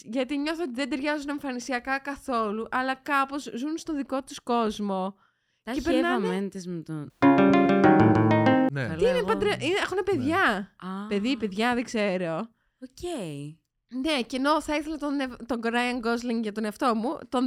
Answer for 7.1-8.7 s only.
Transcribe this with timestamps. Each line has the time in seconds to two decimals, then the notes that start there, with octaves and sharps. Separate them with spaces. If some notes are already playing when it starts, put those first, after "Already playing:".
7.22 C#3 F4
7.38 G3
7.53 F4
7.69 G3
7.84 D#3 F#3
8.00 A2
8.15 A2
8.31 D#4
8.46 C4